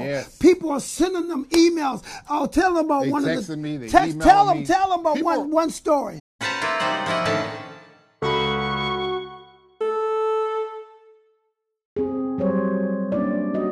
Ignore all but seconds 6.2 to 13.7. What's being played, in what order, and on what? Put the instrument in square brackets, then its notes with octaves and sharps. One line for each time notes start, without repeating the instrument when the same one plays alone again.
[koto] C#4 F#4 B4 C5 A5 A#5
A#3 E4 F4
C3 F#3 G3 D#4 C5 F#5
F3 A#3 E4 F#4 D#5
A2 D3 D#3 C#4 B4 A5
[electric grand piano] C#2 [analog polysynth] F#4 F#5 [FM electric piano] A4 B5 [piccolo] C#6
[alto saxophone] A4
[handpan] C4 G#4
F#3 G3 C5 C#5
A#3 C#4 D4 E4 D5
F#4 D#5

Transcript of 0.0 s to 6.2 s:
Yes. People are sending them emails. I'll tell them about They one of the me, they text. Tell them, me. tell them about People- one one story.